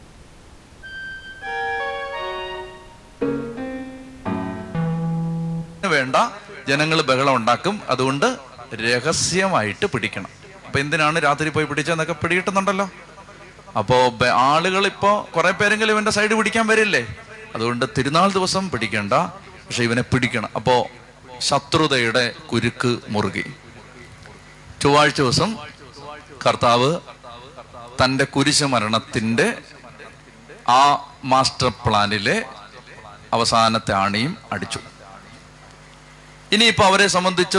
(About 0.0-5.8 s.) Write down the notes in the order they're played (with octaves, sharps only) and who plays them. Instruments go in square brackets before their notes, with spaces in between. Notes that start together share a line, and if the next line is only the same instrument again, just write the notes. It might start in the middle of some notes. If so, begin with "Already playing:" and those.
[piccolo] G6
[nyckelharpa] A#4 G5 [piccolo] G#6
[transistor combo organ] C#5
[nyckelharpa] F#4 D#5 [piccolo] A#5
[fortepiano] C#3 A#3 C#4
C4
F#2 A2
[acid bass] E3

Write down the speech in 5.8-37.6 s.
വേണ്ട ജനങ്ങൾ ബഹളം ഉണ്ടാക്കും. അതുകൊണ്ട് രഹസ്യമായിട്ട് പിടിക്കണം. അപ്പൊ എന്തിനാണ് രാത്രി പോയി പിടിച്ചതെന്നൊക്കെ പിടികിട്ടുന്നുണ്ടല്ലോ. അപ്പോ ആളുകൾ ഇപ്പോ കുറെ പേരെങ്കിലും ഇവന്റെ സൈഡ് പിടിക്കാൻ വരില്ലേ? അതുകൊണ്ട് തിരുനാൾ ദിവസം പിടിക്കണ്ട പക്ഷെ ഇവനെ പിടിക്കണം. അപ്പോ ശത്രുതയുടെ കുരുക്ക് മുറുകി. ചൊവ്വാഴ്ച ദിവസം കർത്താവ് തന്റെ കുരിശ് മരണത്തിന്റെ ആ മാസ്റ്റർ പ്ലാനിലെ അവസാനത്തെ ആണിയും അടിച്ചു. ഇനിയിപ്പോൾ അവരെ സംബന്ധിച്ച്